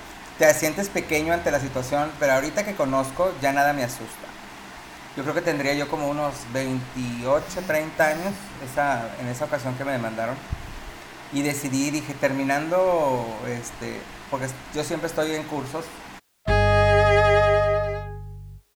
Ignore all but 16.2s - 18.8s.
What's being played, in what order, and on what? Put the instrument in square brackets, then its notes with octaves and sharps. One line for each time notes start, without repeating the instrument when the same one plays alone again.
[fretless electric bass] G1 [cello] G#4 [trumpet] D#5